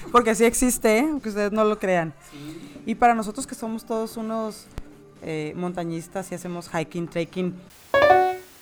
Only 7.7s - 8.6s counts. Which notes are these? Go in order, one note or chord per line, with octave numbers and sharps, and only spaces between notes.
C#5
D5
F#4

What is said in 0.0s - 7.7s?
Porque sí existe, ¿eh? aunque ustedes no lo crean. Y para nosotros que somos todos unos eh, montañistas y hacemos hiking, trekking,